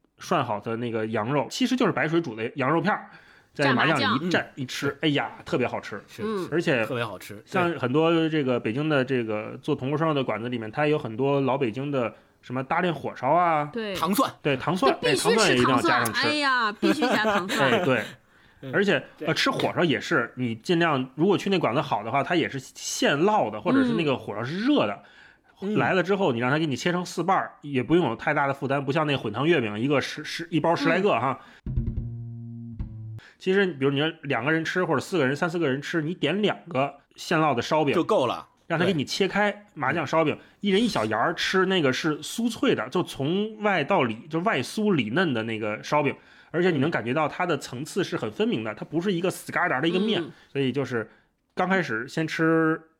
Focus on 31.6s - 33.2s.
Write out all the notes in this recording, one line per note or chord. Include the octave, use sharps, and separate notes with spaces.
B2
A#2
A#2
A#2
A2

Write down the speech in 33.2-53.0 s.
其实，比如你要两个人吃，或者四个人、三四个人吃，你点两个现烙的烧饼就够了。让他给你切开麻酱烧饼，一人一小芽儿吃，那个是酥脆的，就从外到里就外酥里嫩的那个烧饼，而且你能感觉到它的层次是很分明的，它不是一个死疙瘩的一个面，嗯所以就是刚开始先吃